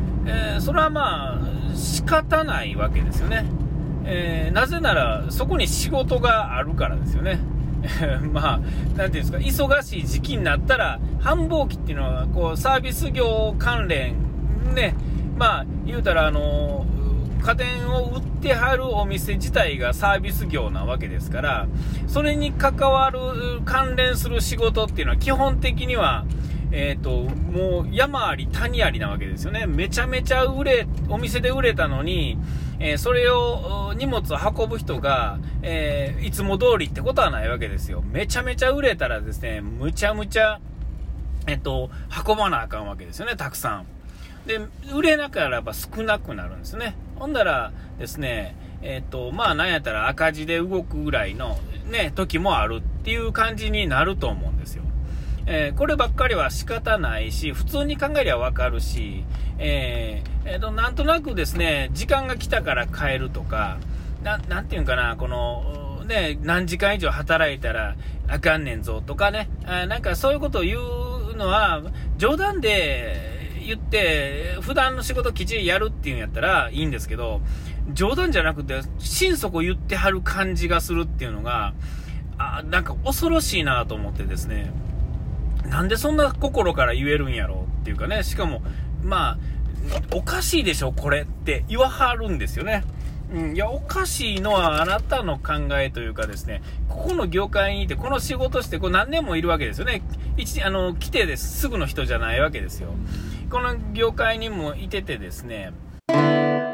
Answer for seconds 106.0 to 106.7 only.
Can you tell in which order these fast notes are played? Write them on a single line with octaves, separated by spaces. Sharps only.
E4 D3 B3